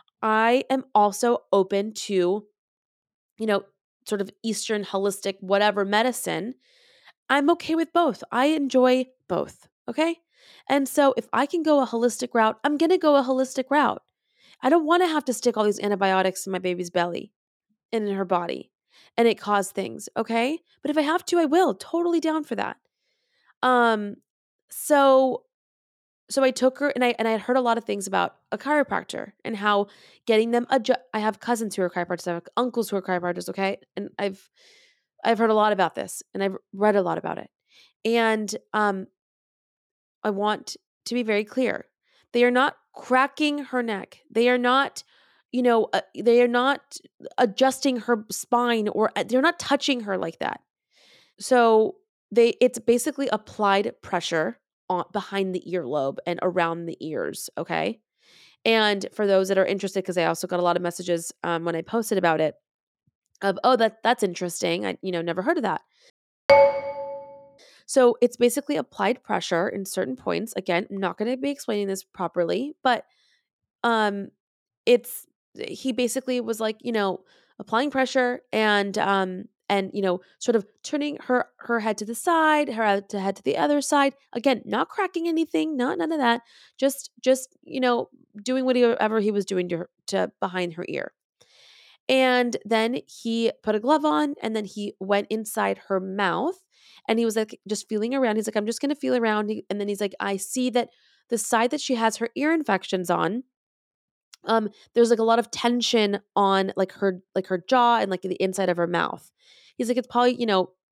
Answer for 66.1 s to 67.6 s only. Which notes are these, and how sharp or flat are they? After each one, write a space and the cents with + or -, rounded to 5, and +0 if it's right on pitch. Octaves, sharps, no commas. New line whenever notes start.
C#5 +0 A5 -20